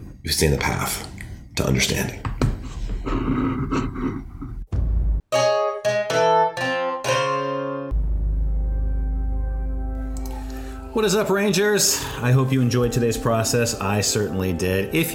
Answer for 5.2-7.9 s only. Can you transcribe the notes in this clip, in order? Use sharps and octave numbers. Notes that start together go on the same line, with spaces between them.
G#4 C#5 D#5
G#3
E3 A4
F3 C4
C#3 F4 B4 C5